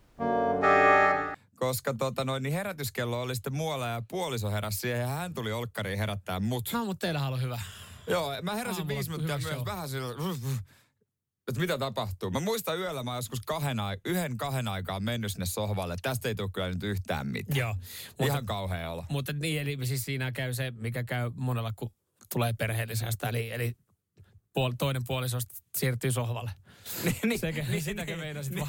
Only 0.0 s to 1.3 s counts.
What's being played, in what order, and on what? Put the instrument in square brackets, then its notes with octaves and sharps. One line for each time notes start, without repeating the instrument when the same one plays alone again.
[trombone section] F#2 D3 [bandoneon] A#3
[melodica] D4 A4 D#5 [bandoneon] G4 G#5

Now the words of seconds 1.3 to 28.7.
koska tota, noin, niin herätyskello oli sitten muualla ja puoliso heräsi siihen ja hän tuli olkkariin herättää mut. No, mutta teillähän on hyvä. Joo, mä heräsin Aamulla viisi minuuttia myös vähän sillä, että mitä tapahtuu. Mä muistan yöllä mä joskus kahden, ai- yhden kahden aikaa mennyt sinne sohvalle. Tästä ei tule kyllä nyt yhtään mitään. Joo. Ihan Mutta, kauhea olo. mutta niin, eli siis siinä käy se, mikä käy monella, kun tulee perheellisästä. Eli, eli puol, toinen puolisosta siirtyy sohvalle. niin, Sekä, niin, sitäkö meinasit vaan?